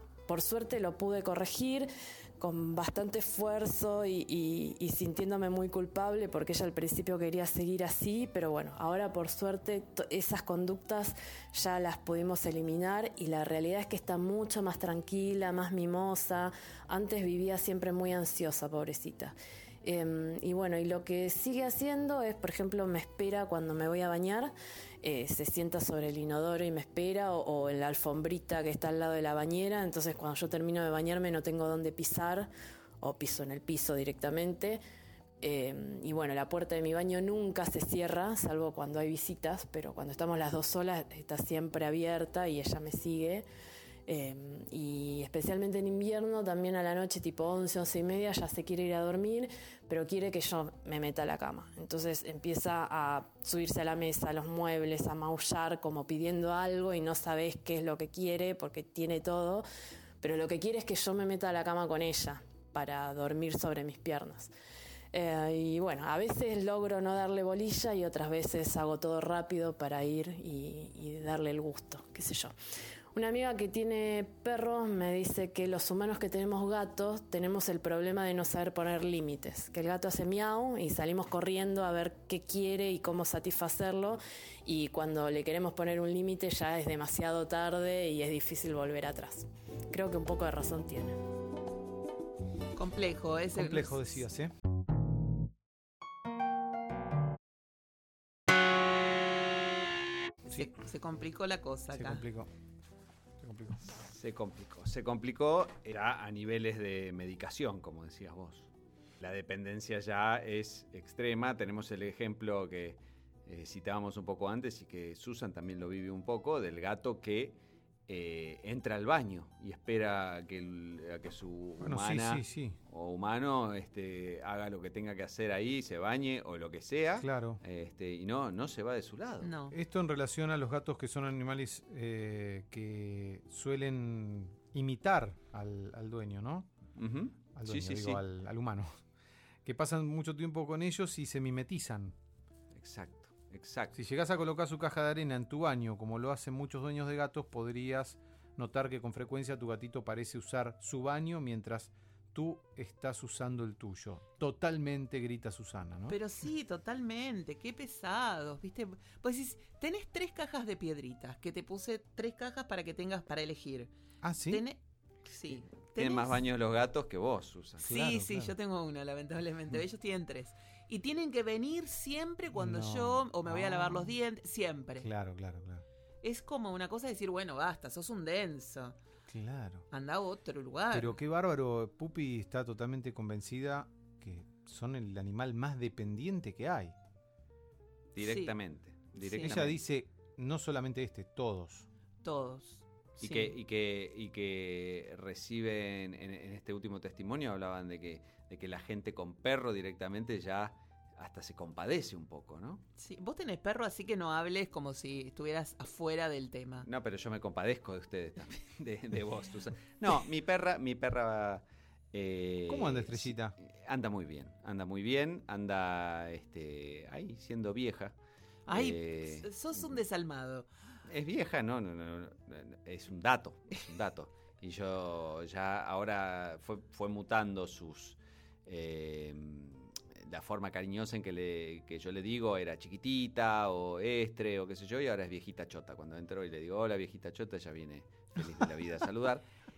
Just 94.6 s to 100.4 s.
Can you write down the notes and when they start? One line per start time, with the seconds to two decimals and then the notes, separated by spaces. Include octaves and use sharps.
94.65 F#2
94.89 A1 A#2 D#3
96.02 C#6
96.25 A#3
96.39 G5
96.73 F5
96.89 B1
97.11 D3
98.48 F#3 F4 G#4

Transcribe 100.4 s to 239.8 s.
Sí. Se, complicó la cosa acá. Se complicó. Se complicó. Se complicó. Se complicó, era a niveles de medicación, como decías vos. La dependencia ya es extrema. Tenemos el ejemplo que eh, citábamos un poco antes y que Susan también lo vive un poco, del gato que eh, entra al baño y espera a que, que su humana o humano este, haga lo que tenga que hacer ahí, se bañe o lo que sea. Claro. Este, y no, no se va de su lado. Esto en relación a los gatos que son animales eh, que suelen imitar al, dueño, ¿no? Al dueño, digo, al humano que pasan mucho tiempo con ellos y se mimetizan. Exacto, exacto. Si llegas a colocar su caja de arena en tu baño, como lo hacen muchos dueños de gatos, podrías notar que con frecuencia tu gatito parece usar su baño mientras tú estás usando el tuyo. Totalmente grita Susana, ¿no? Pero sí, totalmente. Qué pesados, ¿viste? Pues decís, tenés tres cajas de piedritas, que te puse tres cajas para que tengas para elegir. Ah, sí. Sí. Tienen más baños los gatos que vos, Susan. Sí, sí, yo tengo uno, lamentablemente. Mm. Ellos tienen tres. Y tienen que venir siempre cuando yo o me voy a lavar los dientes, siempre. Claro, claro, claro. Es como una cosa de decir, bueno, basta, sos un denso. Claro. Anda a otro lugar. Pero qué bárbaro, Pupi está totalmente convencida que son el animal más dependiente que hay. Directamente. directamente. Ella dice, no solamente este, todos. Todos. Y, que, y, que, y que reciben, en, este último testimonio hablaban de que, de que la gente con perro directamente ya hasta se compadece un poco, ¿no? Sí, vos tenés perro, así que no hables como si estuvieras afuera del tema. No, pero yo me compadezco de ustedes también, de, vos. No, mi perra, mi perra... Eh, ¿Cómo anda Estrellita? Anda muy bien, anda muy bien, anda este, ahí siendo vieja. Ay, eh, sos un desalmado. Es vieja, no, no, no, es un dato, es un dato. Y yo ya ahora fue, fue mutando sus... Eh, la forma cariñosa en que, le, que yo le digo era chiquitita o estre o qué sé yo, y ahora es viejita chota. Cuando entro y le digo, hola viejita chota, ella viene feliz de la vida a saludar.